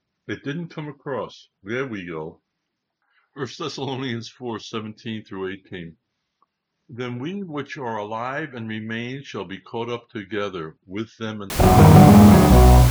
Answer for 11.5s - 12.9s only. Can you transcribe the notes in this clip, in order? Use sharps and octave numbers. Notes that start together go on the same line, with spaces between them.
E1 F#2
F#1 E2 G2 D#3
G#2 D3 F#3 G3
E2 G2 A#2 G#3
D2 F#3
B1 B2